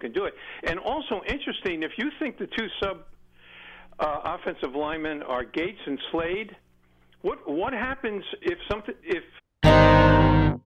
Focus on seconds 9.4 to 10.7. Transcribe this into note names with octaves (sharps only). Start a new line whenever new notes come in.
G1 D#3 D4 D#4 G4 A#4 C5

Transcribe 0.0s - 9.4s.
can do it. And also interesting, if you think the two sub uh, offensive linemen are Gates and Slade. What what happens if something if